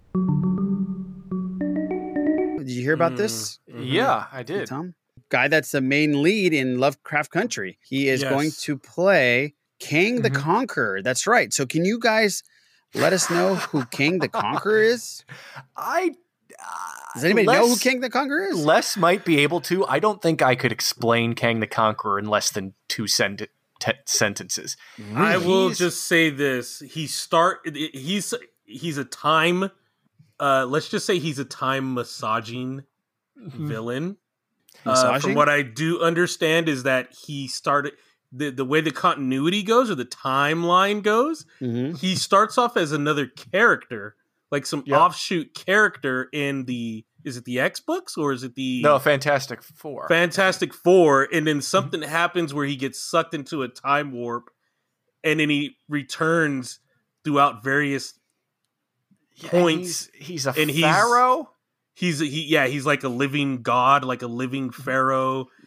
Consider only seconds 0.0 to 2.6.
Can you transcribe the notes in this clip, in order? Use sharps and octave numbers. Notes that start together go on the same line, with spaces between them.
F#3
D3
F#3
G3
F#3
D4
D#4
F#4
D4
D#4
F#4